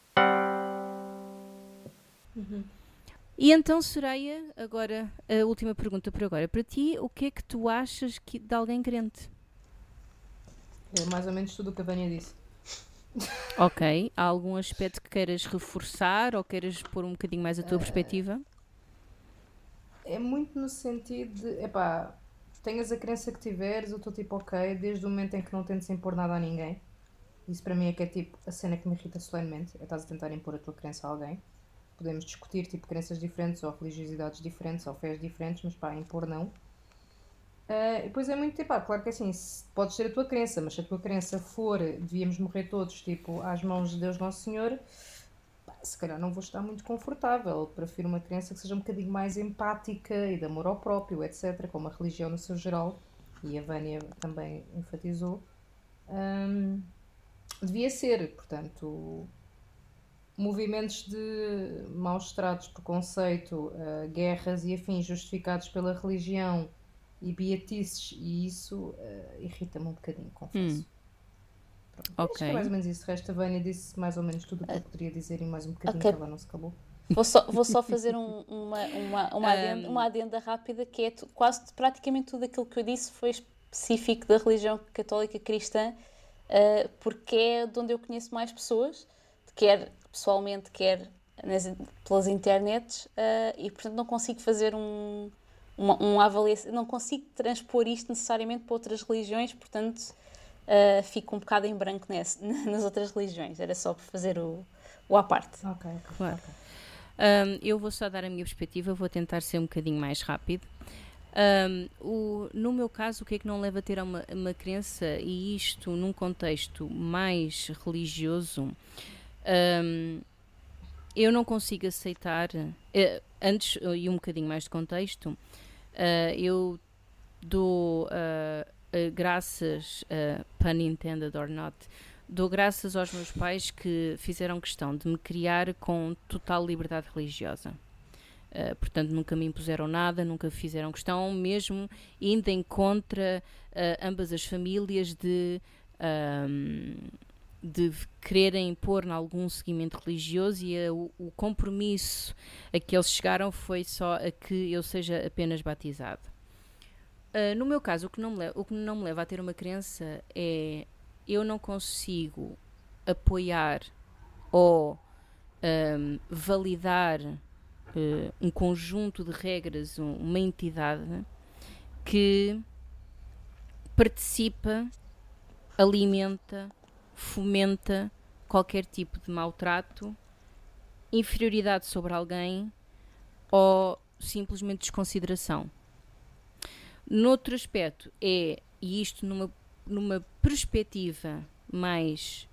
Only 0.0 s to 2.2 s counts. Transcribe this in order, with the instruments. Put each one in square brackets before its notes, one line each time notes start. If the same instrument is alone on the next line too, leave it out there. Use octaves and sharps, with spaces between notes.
[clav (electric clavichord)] G3 C4 F#5